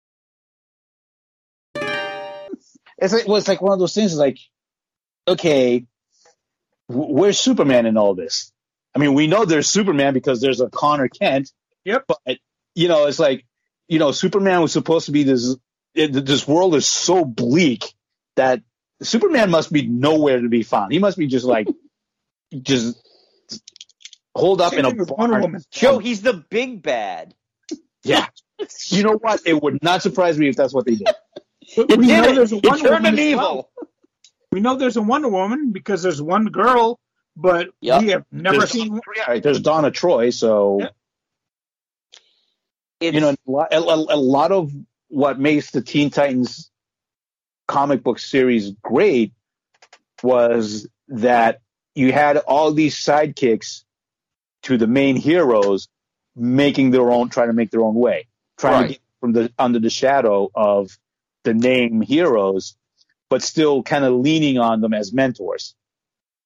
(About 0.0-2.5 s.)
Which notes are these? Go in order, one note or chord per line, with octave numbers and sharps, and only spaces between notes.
D5
G#4
G5
A#5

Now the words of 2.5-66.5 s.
It's like well, it's like one of those things. Is like, okay, wh- where's Superman in all this? I mean, we know there's Superman because there's a Conner Kent. Yep. But you know, it's like you know, Superman was supposed to be this. It, this world is so bleak that Superman must be nowhere to be found. He must be just like just holed up Same in a Wonder barn. Woman. Joe, he's the big bad. Yeah. You know what? It would not surprise me if that's what they did. But we did know it. there's a He Wonder turned Woman him as well. We know there's a Wonder Woman because there's one girl, but Yep. we have never There's, seen. yeah, right, there's Donna Troy, so Yeah. You know a lot, a, a lot of what makes the Teen Titans comic book series great was that you had all these sidekicks to the main heroes making their own, trying to make their own way, trying Right. to get from the under the shadow of the name heroes, but still kind of leaning on them as mentors.